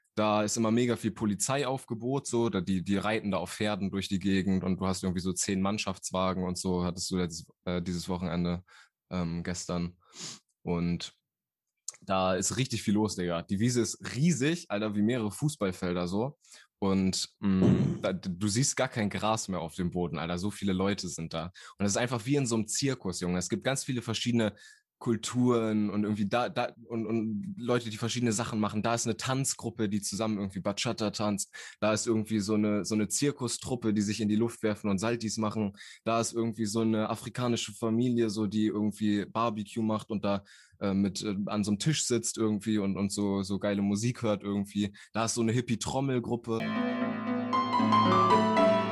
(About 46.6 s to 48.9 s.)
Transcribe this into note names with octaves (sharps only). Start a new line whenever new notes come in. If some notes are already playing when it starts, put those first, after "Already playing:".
Already playing: A1
B3
A1
B3
B3 C6
B5
A2
C6
F#3
D6
A3 B5
G2 E5